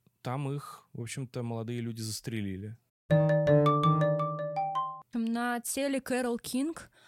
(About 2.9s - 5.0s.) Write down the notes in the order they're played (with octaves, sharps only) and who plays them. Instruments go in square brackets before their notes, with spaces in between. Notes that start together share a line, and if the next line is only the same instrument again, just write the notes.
[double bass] D#3 [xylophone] D5
[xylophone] D5
[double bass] D3 [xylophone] D5
[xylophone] D6
[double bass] D#3 [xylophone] D6
[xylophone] D5
D6
D5
G5
C6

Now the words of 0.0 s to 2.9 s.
там их, в общем-то, молодые люди застрелили.